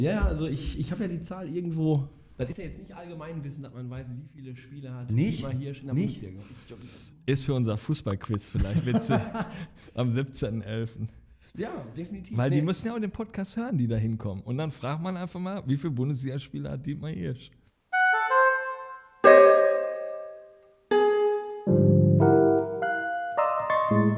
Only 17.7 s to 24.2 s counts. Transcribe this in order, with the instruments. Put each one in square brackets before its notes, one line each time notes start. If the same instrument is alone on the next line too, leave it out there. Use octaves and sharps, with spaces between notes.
[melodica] F#5
A4
C5
[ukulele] G4 C5 C#5 D#5
G#4
[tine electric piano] G#2 D3 F3 G3
E4 G4 A#4 F#5
F5 F#6
D5 D#5 A#5 C6 D#6 E6
D#5 C6 C#6 A6
A2 G#3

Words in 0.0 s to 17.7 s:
ja, ja, also ich, ich habe ja die Zahl irgendwo. Das ist ja jetzt nicht Allgemeinwissen, dass man weiß, wie viele Spiele hat Nicht? Dietmar Hirsch in der Nicht? Ist für unser Fußballquiz vielleicht witzig. Am 17.11. Ja, definitiv. Weil die Nee. müssen ja auch den Podcast hören, die da hinkommen. Und dann fragt man einfach mal, wie viele Bundesligaspieler hat Dietmar Hirsch?